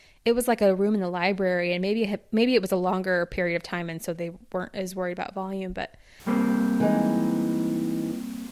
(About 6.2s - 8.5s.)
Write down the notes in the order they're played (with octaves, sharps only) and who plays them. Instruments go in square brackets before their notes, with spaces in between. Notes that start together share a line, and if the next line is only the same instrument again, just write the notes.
[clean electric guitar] G3 A#3 C4
[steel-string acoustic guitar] E3 G#3 D#4